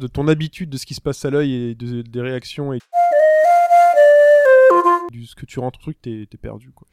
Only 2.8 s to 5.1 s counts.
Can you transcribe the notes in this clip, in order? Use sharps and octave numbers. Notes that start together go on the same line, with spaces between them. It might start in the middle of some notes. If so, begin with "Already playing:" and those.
F5
D5
D#5
F5
F5
D5
C5
F4
F4